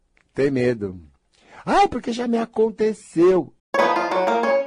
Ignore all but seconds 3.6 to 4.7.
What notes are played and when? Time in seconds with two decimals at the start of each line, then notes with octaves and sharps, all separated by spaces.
3.74 C#5
3.79 F3 G#3 B3 D#4 B4
3.96 F4
4.11 F#3 F#4
4.27 A#3 A#4
4.43 C#4 C#5